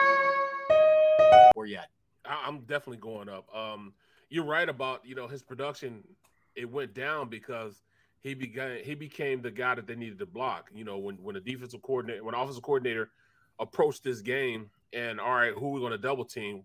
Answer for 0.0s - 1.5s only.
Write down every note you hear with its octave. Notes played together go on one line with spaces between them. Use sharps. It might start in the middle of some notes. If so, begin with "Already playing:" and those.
Already playing: C#5
D#5
D#5
F#5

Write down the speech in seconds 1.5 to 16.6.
Where you at? I- I'm definitely going up. Um, you're right about you know his production. It went down because he began he became the guy that they needed to block. You know when when the defensive coordinator when offensive coordinator approached this game and all right, who are we going to double team?